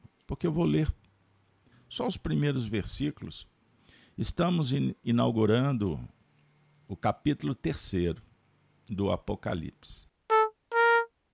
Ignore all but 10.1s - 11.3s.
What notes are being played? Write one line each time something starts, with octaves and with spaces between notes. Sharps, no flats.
A4
A#4